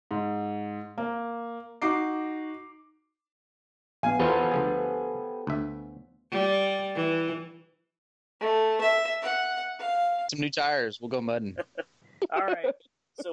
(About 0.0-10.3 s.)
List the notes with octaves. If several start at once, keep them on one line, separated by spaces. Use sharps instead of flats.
G#2
A#3
D#4 F#4 D6 C7
A#1 B3 F5 G#5
E2 E3 F4 G4 A4 B4 C5
D2 F3 G#4
D2 E5
G3
E3
A3
E5
F#5
F5